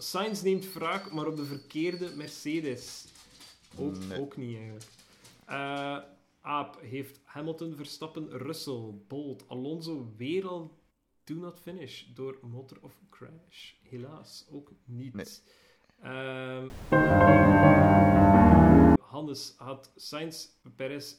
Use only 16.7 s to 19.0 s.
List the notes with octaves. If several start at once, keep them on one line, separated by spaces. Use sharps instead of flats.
D#3 C5
G2
C5
D#3 C#5
G2
D#3 C#5
G2
D#3
G2
D#2
E3
C#3